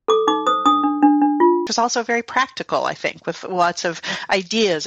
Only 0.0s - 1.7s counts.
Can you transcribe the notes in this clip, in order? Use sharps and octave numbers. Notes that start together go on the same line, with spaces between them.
A4 D6
D#4 D6
C5 D#6
D4 D#6
D4
D4
D4
F4